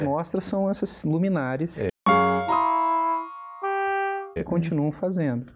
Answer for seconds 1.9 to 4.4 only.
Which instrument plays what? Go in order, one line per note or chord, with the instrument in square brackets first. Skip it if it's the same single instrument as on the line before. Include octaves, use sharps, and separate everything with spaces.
[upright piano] F#2 G#4 [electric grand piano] F5 C#6
[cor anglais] E4 [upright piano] A#5 C6 D#6
[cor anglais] G4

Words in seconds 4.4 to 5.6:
que continuam fazendo.